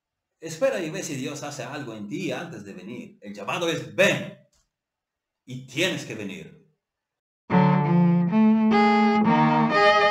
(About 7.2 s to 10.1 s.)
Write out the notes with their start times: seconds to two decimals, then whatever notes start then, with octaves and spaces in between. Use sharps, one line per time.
7.50 D3 F#3
7.84 F3
8.30 A3
8.71 A3 G#4
9.25 D#3 A#3
9.72 G#4 D#5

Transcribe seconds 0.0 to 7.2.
espera y ve si Dios hace algo en ti antes de venir. El llamado es, ven, y tienes que venir.